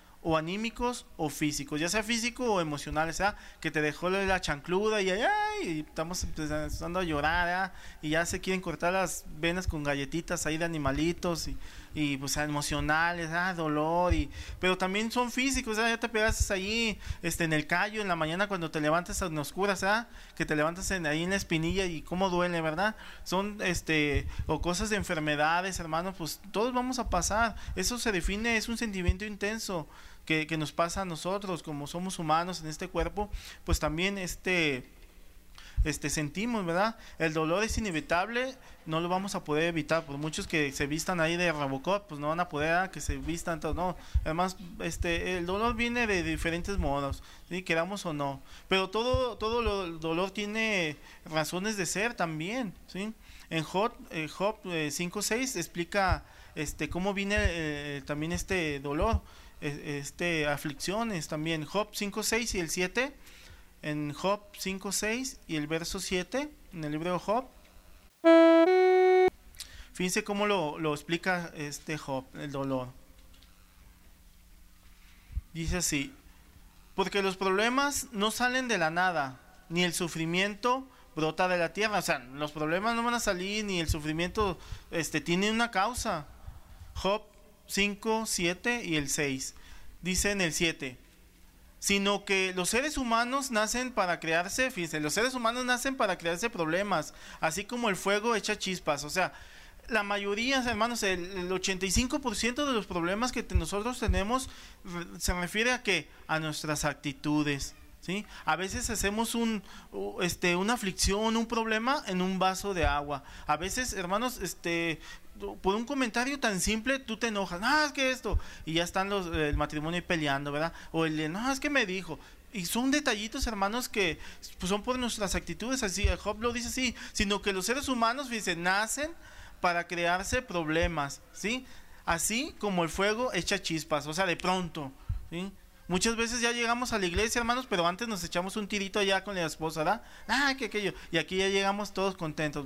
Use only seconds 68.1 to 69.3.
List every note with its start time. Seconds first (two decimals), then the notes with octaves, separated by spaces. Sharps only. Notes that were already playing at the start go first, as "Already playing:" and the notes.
68.25 E4
68.66 F#4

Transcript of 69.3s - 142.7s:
Fíjense cómo lo, explica este Job, el dolor. Dice así, porque los problemas no salen de la nada, ni el sufrimiento brota de la tierra. O sea, los problemas no van a salir, ni el sufrimiento este, tiene una causa. Job 5, 7 y el 6. Dice en el 7, sino que los seres humanos nacen para crearse, fíjense, los seres humanos nacen para crearse problemas, así como el fuego echa chispas, o sea, la mayoría, hermanos, el, 85% de los problemas que nosotros tenemos se refiere a que a nuestras actitudes, ¿sí? A veces hacemos un, este, una aflicción, un problema en un vaso de agua. A veces, hermanos, este, por un comentario tan simple tú te enojas, no, es que esto, y ya están los, el matrimonio peleando, ¿verdad? O el, no, es que me dijo. Y son detallitos, hermanos, que pues, son por nuestras actitudes, así, Job lo dice así, sino que los seres humanos, fíjense, nacen para crearse problemas, ¿sí? Así como el fuego echa chispas, o sea, de pronto, ¿sí? Muchas veces ya llegamos a la iglesia, hermanos, pero antes nos echamos un tirito allá con la esposa, ¿verdad? Ah, que aquello. Y aquí ya llegamos todos contentos.